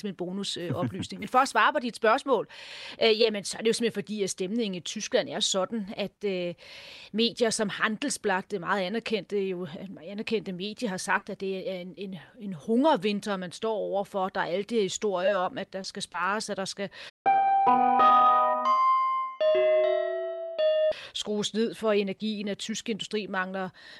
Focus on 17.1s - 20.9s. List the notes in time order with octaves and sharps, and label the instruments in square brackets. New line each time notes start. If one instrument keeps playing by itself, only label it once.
[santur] G5
B3
D#5
[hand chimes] C6
D#5
F#4
E5
D#5